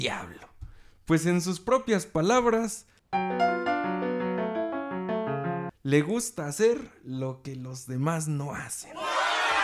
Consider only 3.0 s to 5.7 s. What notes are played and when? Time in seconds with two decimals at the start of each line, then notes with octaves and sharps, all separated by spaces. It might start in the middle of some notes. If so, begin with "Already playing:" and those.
3.13 F#3 G5
3.30 B3
3.40 F5
3.48 F4
3.66 D4 F5
3.84 F#3
4.02 B3
4.20 F#3
4.38 A3
4.55 E4
4.72 C#4
4.91 F#3
5.09 A3
5.27 C#3
5.44 F3